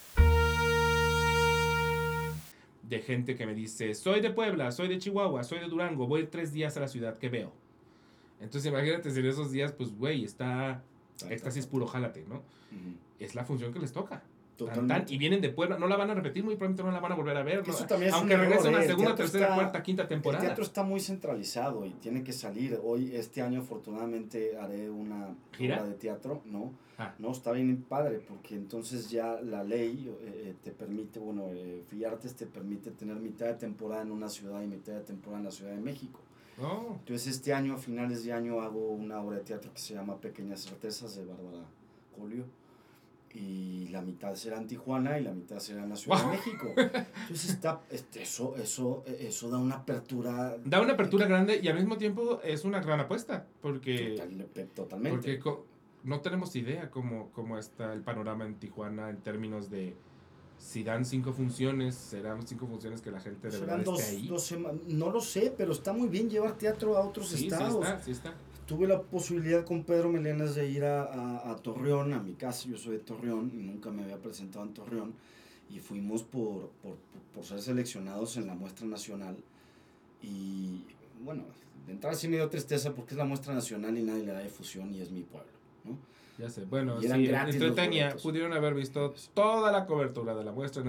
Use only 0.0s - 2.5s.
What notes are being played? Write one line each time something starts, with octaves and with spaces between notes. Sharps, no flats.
D#2 A#4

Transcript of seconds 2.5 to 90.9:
de gente que me dice, soy de Puebla, soy de Chihuahua, soy de Durango, voy tres días a la ciudad, ¿qué veo? Entonces imagínate si en esos días, pues, güey, está éxtasis puro, jálate, ¿no? Es la función que les toca y vienen de Puebla, no la van a repetir, muy pronto no la van a volver a ver. Aunque regresen a la segunda, tercera, cuarta, quinta temporada. El teatro está muy centralizado y tiene que salir. Hoy, este año, afortunadamente, haré una obra de teatro, ¿no? Ah. No, está bien padre, porque entonces ya la ley eh, eh, te permite, bueno, eh, te permite tener mitad de temporada en una ciudad y mitad de temporada en la Ciudad de México. Oh. Entonces, este año, a finales de año, hago una obra de teatro que se llama Pequeñas Certezas de Bárbara Colio y la mitad será en Tijuana y la mitad será en la Ciudad de México. Entonces está, este, eso, eso, eso da una apertura. Da una apertura grande y al mismo tiempo es una gran apuesta, porque... totalmente. Porque no tenemos idea cómo, cómo está el panorama en Tijuana en términos de si dan cinco funciones, serán cinco funciones que la gente de verdad dos, esté ahí. Dos no lo sé, pero está muy bien llevar teatro a otros estados. Sí está, sí está tuve la posibilidad con Pedro Melenas de ir a, a, Torreón, a mi casa, yo soy de Torreón y nunca me había presentado en Torreón, y fuimos por, por, por ser seleccionados en la muestra nacional. Y bueno, de entrada sí me dio tristeza porque es la muestra nacional y nadie le da difusión y es mi pueblo, ¿no? Ya sé, bueno, sí, entretenía, pudieron haber visto toda la cobertura de la muestra en